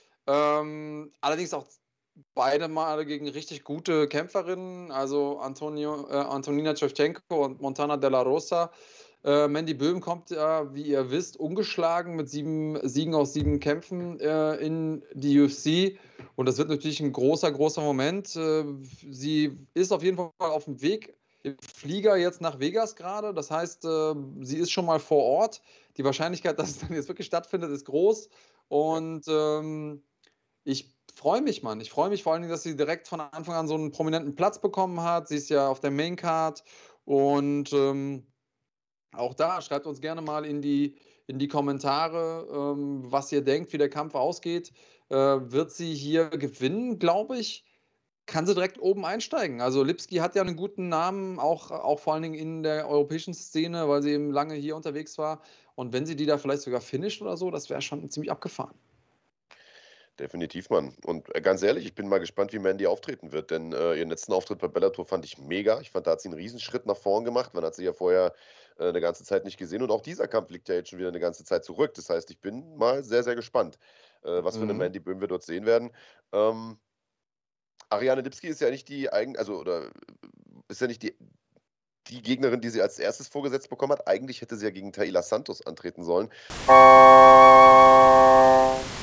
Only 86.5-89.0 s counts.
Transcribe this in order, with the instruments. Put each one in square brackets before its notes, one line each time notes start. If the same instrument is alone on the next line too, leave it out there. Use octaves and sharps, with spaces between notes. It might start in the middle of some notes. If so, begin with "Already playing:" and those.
[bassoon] C3 [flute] C#6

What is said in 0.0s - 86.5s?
Ähm, allerdings auch beide Male gegen richtig gute Kämpferinnen, also Antonio, äh, Antonina Shevchenko und Montana De La Rosa. Äh, Mandy Böhm kommt ja, wie ihr wisst, ungeschlagen mit sieben Siegen aus sieben Kämpfen äh, in die UFC. Und das wird natürlich ein großer, großer Moment. Äh, sie ist auf jeden Fall auf dem Weg im Flieger jetzt nach Vegas gerade. Das heißt, äh, sie ist schon mal vor Ort. Die Wahrscheinlichkeit, dass es dann jetzt wirklich stattfindet, ist groß. Und ähm, ich freue mich, Mann. Ich freue mich vor allen Dingen, dass sie direkt von Anfang an so einen prominenten Platz bekommen hat. Sie ist ja auf der Maincard und ähm, auch da schreibt uns gerne mal in die, in die Kommentare, ähm, was ihr denkt, wie der Kampf ausgeht. Äh, wird sie hier gewinnen, glaube ich? Kann sie direkt oben einsteigen. Also Lipski hat ja einen guten Namen, auch, auch vor allen Dingen in der europäischen Szene, weil sie eben lange hier unterwegs war. Und wenn sie die da vielleicht sogar finisht oder so, das wäre schon ziemlich abgefahren. Definitiv, Mann. Und äh, ganz ehrlich, ich bin mal gespannt, wie Mandy auftreten wird, denn äh, ihren letzten Auftritt bei Bellator fand ich mega. Ich fand, da hat sie einen Riesenschritt nach vorn gemacht. Man hat sie ja vorher äh, eine ganze Zeit nicht gesehen und auch dieser Kampf liegt ja jetzt schon wieder eine ganze Zeit zurück. Das heißt, ich bin mal sehr, sehr gespannt, äh, was mhm. für eine mhm. Mandy Böhm wir dort sehen werden. Ähm, Ariane Lipski ist ja nicht die eigen, also oder ist ja nicht die, die Gegnerin, die sie als erstes vorgesetzt bekommen hat. Eigentlich hätte sie ja gegen Taila Santos antreten sollen,